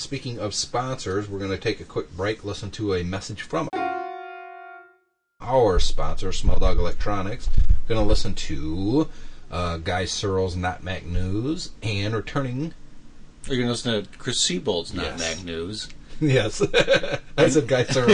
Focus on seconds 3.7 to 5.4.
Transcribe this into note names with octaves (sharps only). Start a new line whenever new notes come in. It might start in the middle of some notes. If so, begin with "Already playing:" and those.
F4 F#4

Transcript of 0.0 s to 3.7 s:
Speaking of sponsors, we're going to take a quick break, listen to a message from